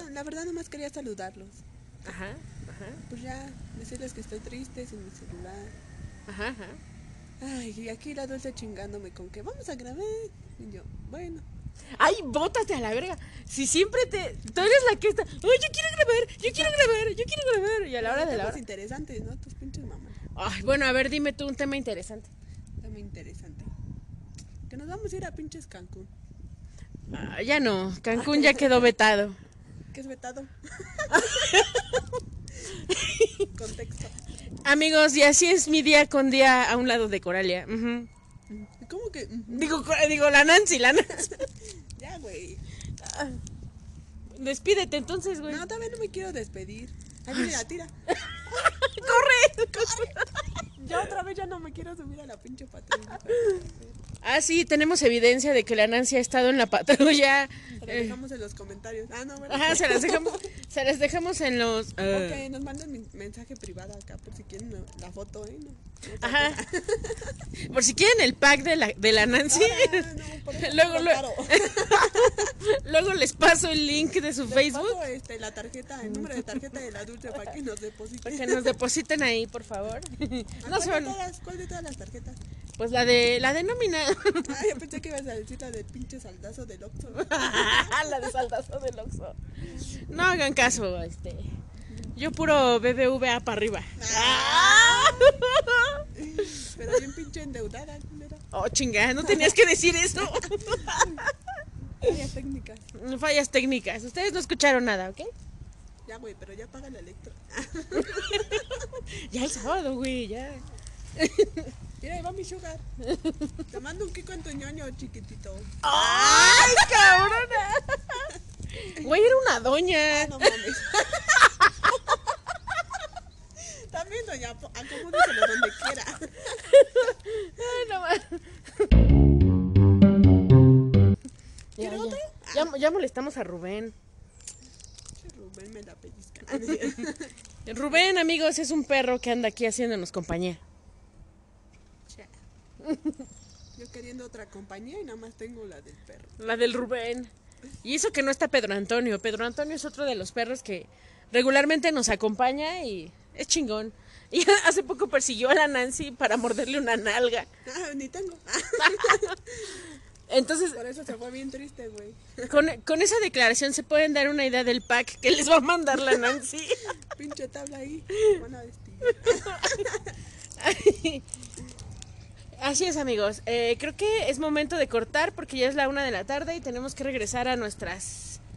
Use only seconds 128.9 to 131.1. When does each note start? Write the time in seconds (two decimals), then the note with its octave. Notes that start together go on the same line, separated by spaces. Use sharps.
128.91 A1
129.09 C#2
129.41 F#2
129.76 G2
130.02 G3
130.24 F#2
130.50 C3
130.94 G2